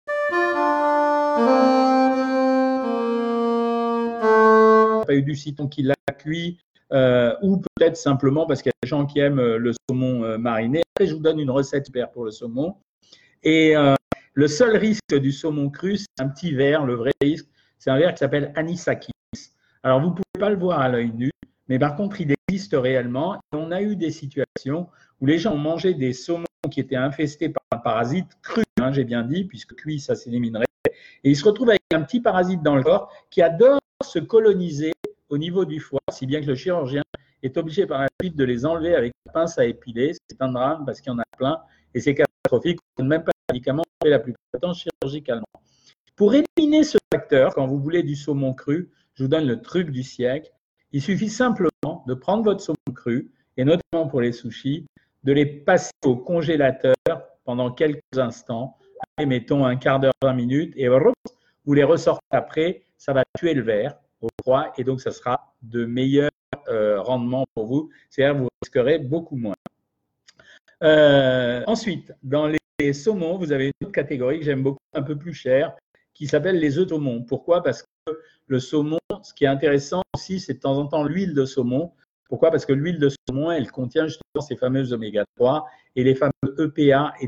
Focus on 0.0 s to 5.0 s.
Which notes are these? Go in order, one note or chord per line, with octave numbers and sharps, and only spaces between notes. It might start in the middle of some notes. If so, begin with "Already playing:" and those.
D5
F4
D4
A#3
C4
C4
A#3
A3